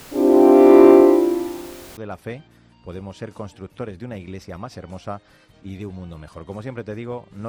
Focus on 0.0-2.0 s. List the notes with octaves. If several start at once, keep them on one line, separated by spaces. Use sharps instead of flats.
C4 D4 E4 F4 G4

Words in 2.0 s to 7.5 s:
de la fe, podemos ser constructores de una iglesia más hermosa y de un mundo mejor. Como siempre te digo, no